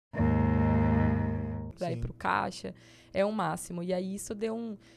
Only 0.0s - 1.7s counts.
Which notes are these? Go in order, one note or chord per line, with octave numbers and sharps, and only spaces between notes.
D#2 G#2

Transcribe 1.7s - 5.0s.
pra ir pro caixa. É o máximo. E aí isso deu um.